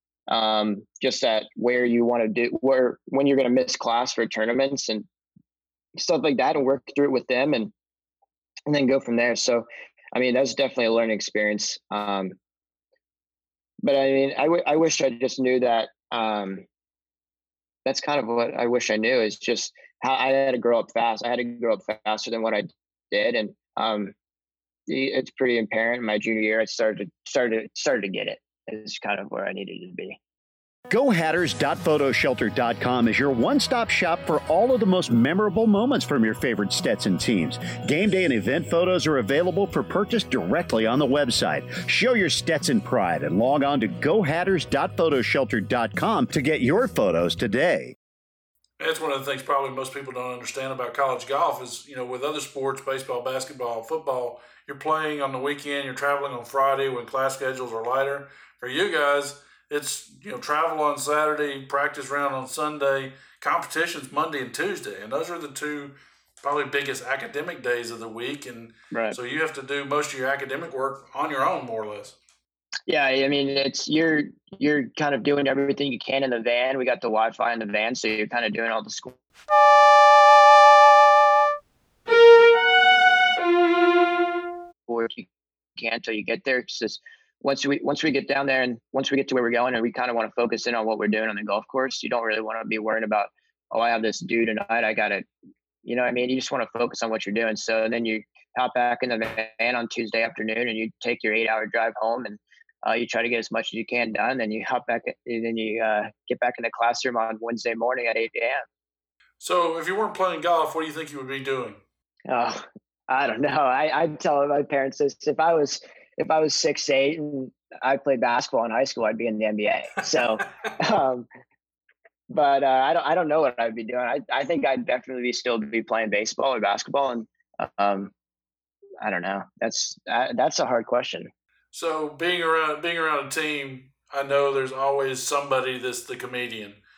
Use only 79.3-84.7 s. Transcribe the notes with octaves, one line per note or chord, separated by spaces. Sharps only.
D5 G#5
A#4
F#5
F4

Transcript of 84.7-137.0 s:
work you can until you get there. It's just once we once we get down there and once we get to where we're going, and we kind of want to focus in on what we're doing on the golf course. You don't really want to be worrying about, oh, I have this due tonight. I got it. You know, I mean, you just want to focus on what you're doing. So then you hop back in the van on Tuesday afternoon, and you take your eight-hour drive home, and uh, you try to get as much as you can done, and you hop back, and then you uh, get back in the classroom on Wednesday morning at 8 a.m. So, if you weren't playing golf, what do you think you would be doing? Oh, I don't know. I, I tell my parents this: if I was if I was six eight and I played basketball in high school, I'd be in the NBA. So, um, but uh, I don't I don't know what I'd be doing. I I think I'd definitely be still be playing baseball or basketball, and um, I don't know. That's uh, that's a hard question. So being around being around a team, I know there's always somebody that's the comedian.